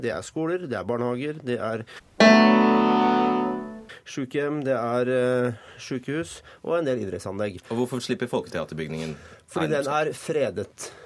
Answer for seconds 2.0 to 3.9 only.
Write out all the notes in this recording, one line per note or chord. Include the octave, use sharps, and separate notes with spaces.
D3 F#3 A3 B3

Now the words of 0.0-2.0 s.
Det er skoler, det er barnehager, det er